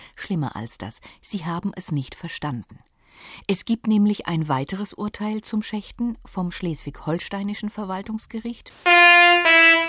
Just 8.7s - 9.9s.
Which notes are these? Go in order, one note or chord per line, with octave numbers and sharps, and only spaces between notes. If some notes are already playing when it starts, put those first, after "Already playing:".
F4
E4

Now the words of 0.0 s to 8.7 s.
schlimmer als das, sie haben es nicht verstanden. Es gibt nämlich ein weiteres Urteil zum Schächten vom Schleswig-Holsteinischen Verwaltungsgericht